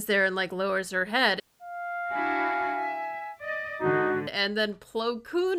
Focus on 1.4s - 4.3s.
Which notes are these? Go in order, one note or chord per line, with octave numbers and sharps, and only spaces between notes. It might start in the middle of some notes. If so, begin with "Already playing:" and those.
F5
D4 E4 F#4 G#5
E5
D5 D#5
G#2 D3 D#4 F#4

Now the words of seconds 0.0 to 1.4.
there and like lowers her head,